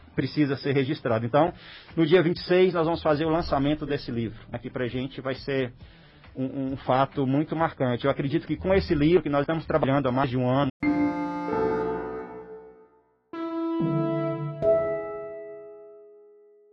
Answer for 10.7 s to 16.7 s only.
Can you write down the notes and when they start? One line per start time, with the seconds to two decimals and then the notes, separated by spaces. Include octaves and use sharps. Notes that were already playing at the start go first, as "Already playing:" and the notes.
10.83 F3 D4 C7
11.48 B1 A4
13.33 E4
13.80 D3
14.62 G#4 E5